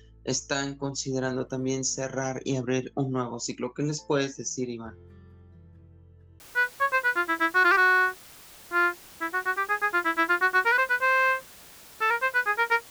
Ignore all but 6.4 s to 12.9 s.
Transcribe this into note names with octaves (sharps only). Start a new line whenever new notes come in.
B4
C#5
C5
B4
F4
E4
E4
F#4
F4
G4
F#4
F4
E4
F#4
F#4
G4
G#4
G#4
F4
E4
E4
F4
F#4
F#4
A#4
B4
C5
B4
C5
A4
A#4
C5
B4
G#4
A#4
A#4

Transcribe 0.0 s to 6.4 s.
están considerando también cerrar y abrir un nuevo ciclo. ¿Qué les puedes decir, Iván?